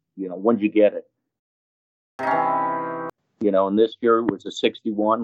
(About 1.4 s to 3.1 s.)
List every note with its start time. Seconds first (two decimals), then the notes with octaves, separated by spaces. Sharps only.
2.19 C3
2.23 D#4
2.27 C#4
2.31 E3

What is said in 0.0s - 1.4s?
You know, when did you get it?